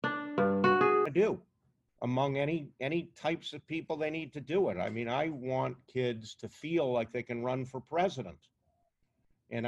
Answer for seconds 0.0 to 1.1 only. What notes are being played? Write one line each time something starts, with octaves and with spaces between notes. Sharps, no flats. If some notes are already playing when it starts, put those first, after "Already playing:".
D4
G2
F#4
G#4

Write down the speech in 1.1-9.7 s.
to do among any any types of people they need to do it i mean i want kids to feel like they can run for president and